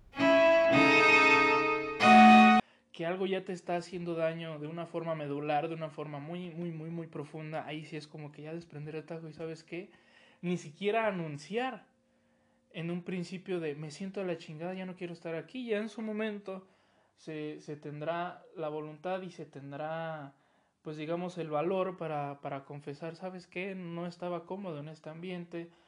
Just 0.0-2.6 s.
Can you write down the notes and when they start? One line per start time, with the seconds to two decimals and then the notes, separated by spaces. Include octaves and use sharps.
0.14 C#4 E4
0.70 C#3 D#4 A4
2.00 A3 F#4 D#5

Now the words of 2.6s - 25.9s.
que algo ya te está haciendo daño de una forma medular, de una forma muy, muy, muy, muy profunda, ahí sí es como que ya desprender el tajo y sabes qué, ni siquiera anunciar en un principio de me siento a la chingada, ya no quiero estar aquí, ya en su momento se, se tendrá la voluntad y se tendrá, pues digamos, el valor para, para confesar, sabes qué, no estaba cómodo en este ambiente,